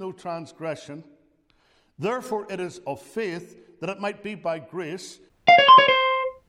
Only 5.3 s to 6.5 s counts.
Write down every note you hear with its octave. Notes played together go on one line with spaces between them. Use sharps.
F5
C#5
C6
C#5
C5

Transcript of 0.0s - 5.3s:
no transgression. Therefore it is of faith that it might be by grace,